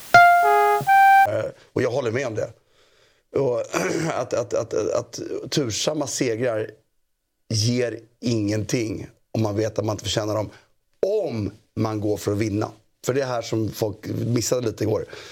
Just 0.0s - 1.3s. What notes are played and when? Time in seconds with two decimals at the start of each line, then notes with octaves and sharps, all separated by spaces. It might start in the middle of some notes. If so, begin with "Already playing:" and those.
0.14 F5
0.44 G#4
0.88 G5